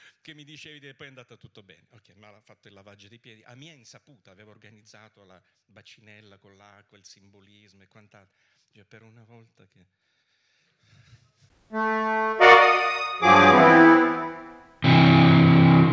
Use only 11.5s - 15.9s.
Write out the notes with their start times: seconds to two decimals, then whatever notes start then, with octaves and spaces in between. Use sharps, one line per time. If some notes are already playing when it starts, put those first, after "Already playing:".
11.73 A3
12.40 F#4 A#4 D5 D#5 F5 F#5
12.61 D#6
13.22 G2 F3 F#3 G#4 D6
13.53 E3 B3 C4 E4
14.84 C3 E3